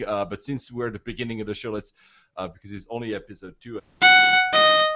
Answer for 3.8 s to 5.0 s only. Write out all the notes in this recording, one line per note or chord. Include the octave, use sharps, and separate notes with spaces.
F#5
D#5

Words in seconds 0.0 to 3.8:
Uh, but since we're at the beginning of the show, let's uh, because it's only episode two.